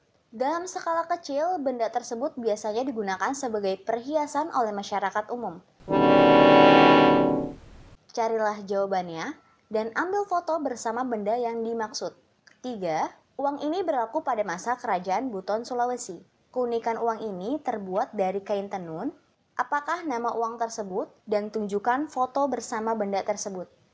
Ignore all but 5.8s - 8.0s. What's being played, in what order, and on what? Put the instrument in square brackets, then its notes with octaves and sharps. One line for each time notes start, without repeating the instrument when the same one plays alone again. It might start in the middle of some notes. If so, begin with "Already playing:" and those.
[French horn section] B2 D3 D#3 G3 C#4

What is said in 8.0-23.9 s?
Carilah jawabannya dan ambil foto bersama benda yang dimaksud. Ketiga, uang ini berlaku pada masa kerajaan Buton Sulawesi. Keunikan uang ini terbuat dari kain tenun. Apakah nama uang tersebut dan tunjukkan foto bersama benda tersebut.